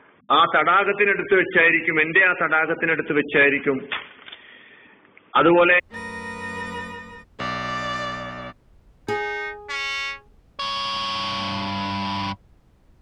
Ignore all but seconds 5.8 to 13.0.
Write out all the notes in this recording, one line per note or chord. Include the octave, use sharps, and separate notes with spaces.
F#2 A3 A#4 B4 D#6 A#6
B1 D5
D#4 G#4
C#4
G2 C#5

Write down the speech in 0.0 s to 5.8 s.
ആ തടാകത്തിനടുത്ത് വെച്ചായിരിക്കും എന്റെ ആ തടാകത്തിനടുത്ത് വെച്ചായിരിക്കും. അതുപോലെ